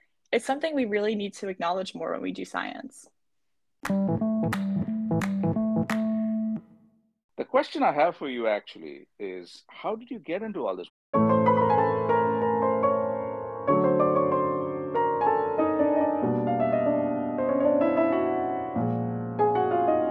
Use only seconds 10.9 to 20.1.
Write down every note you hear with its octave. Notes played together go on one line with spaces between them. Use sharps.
A2 E3 A3 C#5 C#6
C5 C6
B4 B5
B5
A#4 A#5
G#5
A4 A5
A#4 A#5
A#4 A#5
C5 C6
C#5 C#6
D3 F#3 A3 C#5 C#6
C5 C6
D5 D6
C#5 C#6
C5 C6
A#4 A#5
G#5
A4 A5
D#4 D#5
D4 D5
D#5
D4 D5
B2 G3 A#3
F5
E5
D#5
D4 D5
C5
C#4 C#5
C#5
D4 D5
E4 E5
E4 E5
F#4 F#5
A#2 F3 G#3
G#4 G#5
F#4 F#5
F4 F5
D#4 D#5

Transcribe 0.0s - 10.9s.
it's something we really need to acknowledge more when we do science. the question I have for you actually is how did you get into all this?